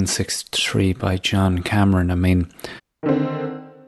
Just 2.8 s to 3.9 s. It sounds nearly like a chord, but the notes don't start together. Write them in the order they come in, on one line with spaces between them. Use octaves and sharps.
D#3 D3 C4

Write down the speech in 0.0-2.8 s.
Six Three by John Cameron. I mean,